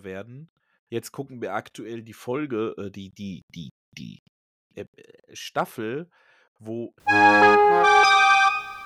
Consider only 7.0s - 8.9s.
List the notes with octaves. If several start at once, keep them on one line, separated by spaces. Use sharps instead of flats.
G#2 G#5
G#4
F3
G5 D6
D#6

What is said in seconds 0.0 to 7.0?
werden. Jetzt gucken wir aktuell die Folge, äh, die, die, die, die äh, äh, Staffel, wo